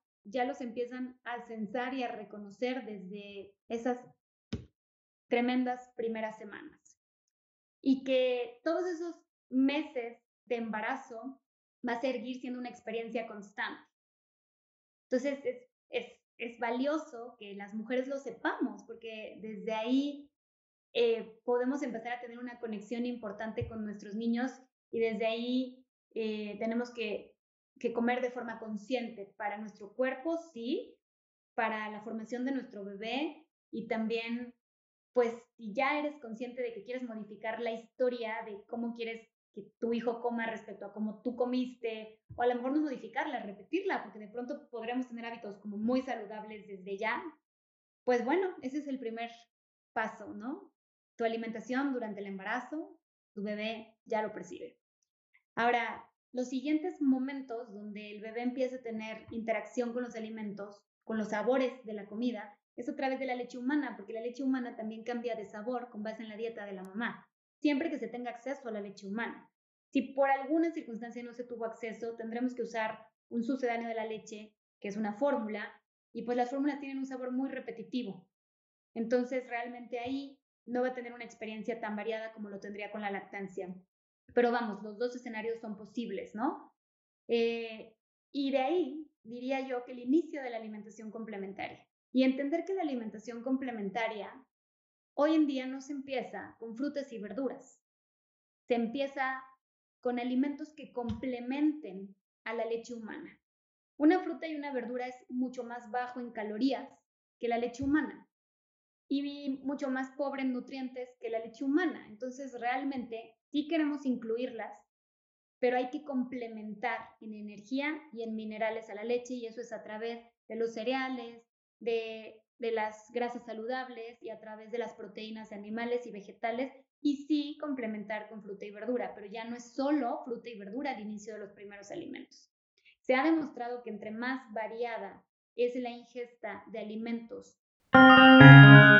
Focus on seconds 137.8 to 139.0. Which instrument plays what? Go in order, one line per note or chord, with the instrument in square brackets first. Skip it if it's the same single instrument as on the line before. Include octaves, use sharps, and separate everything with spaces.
[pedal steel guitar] C4 [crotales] F6
[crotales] D#6
[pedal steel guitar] C4
[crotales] F6
[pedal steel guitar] C#3 [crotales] G#6
[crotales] G#6
[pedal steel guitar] G#3 [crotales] G#6
[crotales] F#6